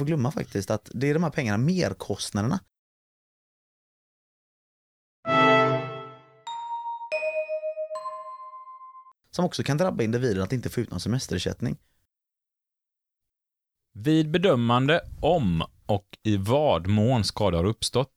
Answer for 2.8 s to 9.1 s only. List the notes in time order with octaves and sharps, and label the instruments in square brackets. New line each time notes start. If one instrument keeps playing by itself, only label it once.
[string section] C3 D#3 A4 [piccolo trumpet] E5
[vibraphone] A#5
D#5
C6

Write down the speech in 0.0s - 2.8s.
får glömma faktiskt, att det är de här pengarna, merkostnaderna,